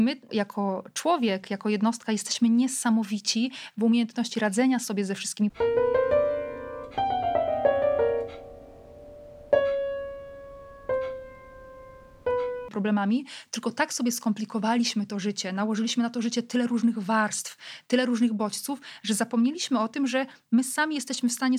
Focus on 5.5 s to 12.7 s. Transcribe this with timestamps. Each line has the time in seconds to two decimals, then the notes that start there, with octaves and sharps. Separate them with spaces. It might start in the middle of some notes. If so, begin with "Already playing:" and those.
5.60 A#4
5.77 B4
5.94 C5
6.11 D5
6.98 G5
7.10 F#5
7.23 F5
7.35 E5
7.48 D#5
7.65 C#5
7.82 D5
7.99 A#4
9.53 C#5
10.89 C5
12.26 B4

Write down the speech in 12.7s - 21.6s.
problemami, tylko tak sobie skomplikowaliśmy to życie, nałożyliśmy na to życie tyle różnych warstw, tyle różnych bodźców, że zapomnieliśmy o tym, że my sami jesteśmy w stanie